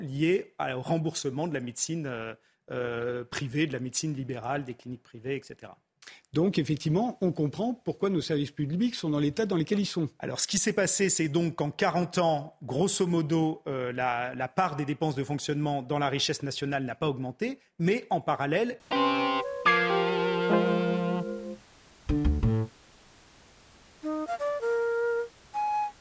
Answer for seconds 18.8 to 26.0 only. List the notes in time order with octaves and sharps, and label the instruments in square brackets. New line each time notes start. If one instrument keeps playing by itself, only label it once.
[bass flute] C#4 [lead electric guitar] G4 C5 [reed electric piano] B4 C6
[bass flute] C#5
[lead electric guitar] F3 [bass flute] A#4 [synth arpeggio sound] D6 G#6 C7
[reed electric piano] G4
G#3 F4 C5
[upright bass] D3
D2
A2
[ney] D#4
F5
D5
A#4
G#5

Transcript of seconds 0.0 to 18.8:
liées au remboursement de la médecine euh, privée, de la médecine libérale, des cliniques privées, etc. Donc, effectivement, on comprend pourquoi nos services publics sont dans l'état dans lequel ils sont. Alors, ce qui s'est passé, c'est donc qu'en 40 ans, grosso modo, euh, la, la, part des dépenses de fonctionnement dans la richesse nationale n'a pas augmenté, mais en parallèle,